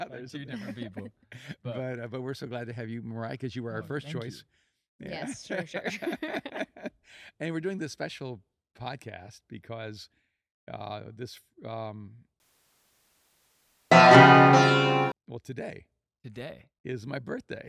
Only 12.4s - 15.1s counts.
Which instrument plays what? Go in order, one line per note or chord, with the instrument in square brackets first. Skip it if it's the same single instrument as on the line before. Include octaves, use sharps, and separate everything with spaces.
[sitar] B2 F3 B3 [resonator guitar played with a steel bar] E5
[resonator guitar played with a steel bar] C#3 G3 F#4
[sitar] C4 F4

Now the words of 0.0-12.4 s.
There's Two different people. But But- but, uh, but we're so glad to have you, Mariah, because you were our Oh, first thank you. choice. Yes, sure, sure. and we're doing this special podcast because uh, this, um,